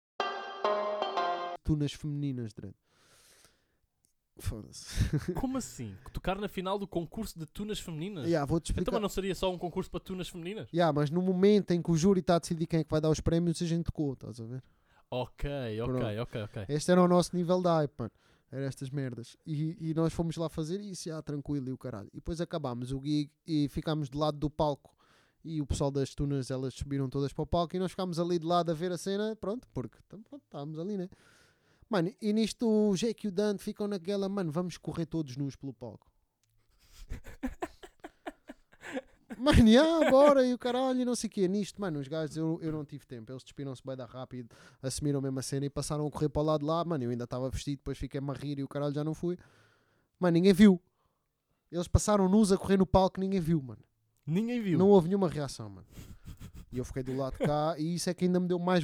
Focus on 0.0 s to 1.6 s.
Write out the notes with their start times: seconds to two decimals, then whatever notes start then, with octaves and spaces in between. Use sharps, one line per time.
0.20 G4
0.64 G#3
1.02 G4
1.17 F3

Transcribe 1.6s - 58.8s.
de tunas femininas, Dredd. Foda-se. Como assim? Tocar na final do concurso de tunas femininas? yeah, vou-te Então, explicar. mas não seria só um concurso para tunas femininas? Yeah, mas no momento em que o júri está a decidir quem é que vai dar os prémios, a gente tocou, estás a ver? Ok, ok, Pronto. ok, ok. Este era o nosso nível de hype, mano. Era estas merdas. E, e nós fomos lá fazer isso, já, tranquilo e o caralho. E depois acabámos o gig e ficámos de lado do palco. E o pessoal das tunas, elas subiram todas para o palco e nós ficámos ali de lado a ver a cena, pronto, porque pronto, estávamos ali, né? Mano, e nisto o Jake e o Dante ficam naquela, mano, vamos correr todos nus pelo palco. Mano, já, bora, e o caralho, e não sei o quê. Nisto, mano, os gajos, eu, eu não tive tempo. Eles despiram-se bem da rápido, assumiram a cena e passaram a correr para o lado de lá. Mano, eu ainda estava vestido, depois fiquei-me a rir e o caralho já não fui. Mano, ninguém viu. Eles passaram nus a correr no palco, ninguém viu, mano. Ninguém viu. Não houve nenhuma reação, mano. E eu fiquei do lado de cá e isso é que ainda me deu mais